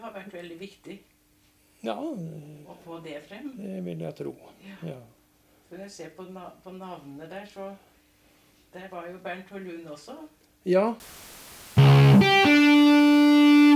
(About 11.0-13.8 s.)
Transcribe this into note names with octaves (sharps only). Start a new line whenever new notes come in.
C#2
G4
D4